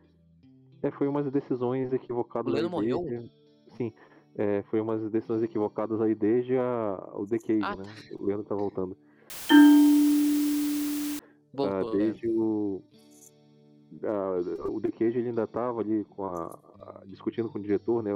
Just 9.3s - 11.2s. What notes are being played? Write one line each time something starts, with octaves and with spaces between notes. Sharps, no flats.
D4 E4 G7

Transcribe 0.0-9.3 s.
É, foi umas decisões equivocadas. O Leandro morreu? Desde... Sim, é, foi umas decisões equivocadas aí desde a, o Decade, ah, né? Tá. O Leandro tá voltando.